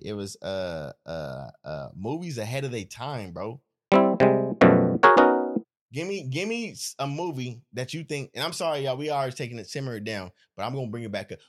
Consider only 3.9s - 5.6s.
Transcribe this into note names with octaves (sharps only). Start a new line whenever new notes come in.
G3 C4 E4
C3 G3 G#3
F#2 B2 F3 G3 A3
F#4 G#4 A#4 C#5 F#5
B3 C#4 D#4 F#4 A#4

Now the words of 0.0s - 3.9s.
It was uh uh uh movies ahead of their time, bro.